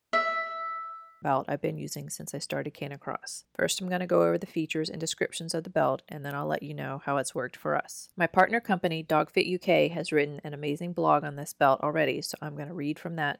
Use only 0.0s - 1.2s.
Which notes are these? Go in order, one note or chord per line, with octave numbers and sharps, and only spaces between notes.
E5